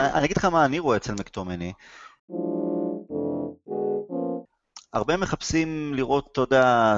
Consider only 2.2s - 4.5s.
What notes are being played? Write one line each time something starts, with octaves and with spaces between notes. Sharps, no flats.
F3 F#3 G#3 D4 E4 F4
F2 C3 E3 A3 D4 A4
D3 G#3 B3 F#4 G#4
F3 A#3 B3 C#4